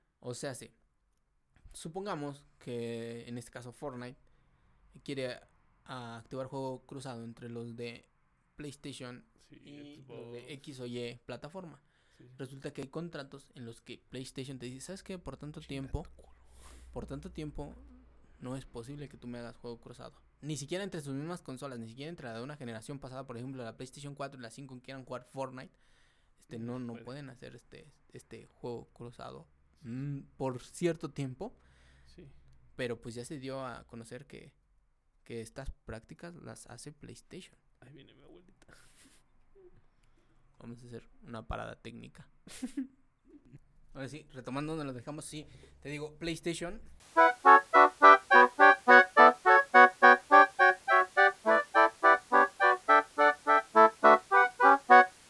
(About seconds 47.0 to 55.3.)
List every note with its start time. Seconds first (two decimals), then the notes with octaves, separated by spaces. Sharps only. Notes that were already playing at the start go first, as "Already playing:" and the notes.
47.16 E4 B4 F#5
47.45 C#4 F#4 A4 C#5
47.73 D4 F#4 B4 E5
48.02 D4 G4 B4 E5 G5
48.31 B3 F#4 C#5 G5
48.59 D4 G4 C#5 G5
48.88 B3 F#4 C#5 F#5
49.17 B3 E4 A4 D5
49.45 F#4 A4 C#5
49.74 B3 F#4 C#5 F#5
50.03 B3 F#4 C#5 G5
50.31 D4 G4 C#5 G5
50.59 F#4 C#5 G5
50.88 F#4 C#5 E5 G5
51.17 G4 D5 F#5
51.45 A3 E4 B4 D5
51.75 E4 A4 D5 G5
52.03 E4 G4 B4 D5 F#5
52.32 B3 D4 G4 C#5
52.60 F#4 B4 D5 G5
52.88 D4 A4 E5 G5
53.18 D4 A4 D5 F#5
53.46 D4 A4 E5 G5
53.75 A3 E4 A4
54.03 A3 D4 F#4 B4 E5
54.31 G4 B4 F#5
54.60 C#4 G4 B4
54.90 B3 F#4 C#5 F#5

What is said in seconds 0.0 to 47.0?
O sea, sí. Supongamos que en este caso Fortnite quiere ah, activar juego cruzado entre los de PlayStation Sí, y Xbox. los de X o Y plataforma. Sí. Resulta que hay contratos en los que PlayStation te dice, ¿sabes qué? Por tanto tiempo, por tanto tiempo no es posible que tú me hagas juego cruzado. Ni siquiera entre sus mismas consolas, ni siquiera entre la de una generación pasada, por ejemplo, la PlayStation 4 y la 5 quieran jugar Fortnite. este No no no puede. pueden hacer este este juego cruzado mm, por cierto tiempo, Sí. pero pues ya se dio a conocer que que estas prácticas las hace PlayStation. Ahí viene mi abuelita. Vamos a hacer una parada técnica. Ahora sí, retomando donde lo dejamos, sí, te digo, PlayStation